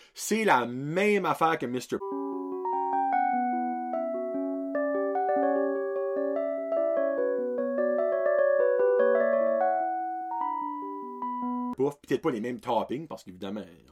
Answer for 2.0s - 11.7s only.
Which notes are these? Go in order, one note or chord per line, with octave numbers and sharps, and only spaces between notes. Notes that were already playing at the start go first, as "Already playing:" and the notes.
Already playing: G4 B5
C#4
F#4
F#4
A#5
C#4 G5
C#4 G5
B3 F#5
B3
E4
B3
C#4 E5
F#4
C#4
C#4
C#4 D5
G4
G4 F#5
D5
C#4
C#5
G4
G4
G4 C#5
C#4 D5
C#4 E5
G4
E5
E4 D5
C#4 C#5
F#4 B4
B3
B3 C#5
F#4 D5
F#4 E5
C#5
F#4
D5
F#4 C#5
F#4 B4
G4 B4
A#3 C#5
E5
A#3 D5
C#5
E4
E5
E4 F#5
E4
E4
E4
A#5
D4 B5
D4
G4
B3
B3 B5
B3